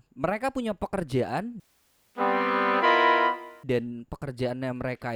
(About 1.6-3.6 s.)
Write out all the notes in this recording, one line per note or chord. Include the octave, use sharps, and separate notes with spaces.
G3 B3 C4
B3 E4 F4 A#4 D#5 B5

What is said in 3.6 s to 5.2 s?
dan pekerjaannya mereka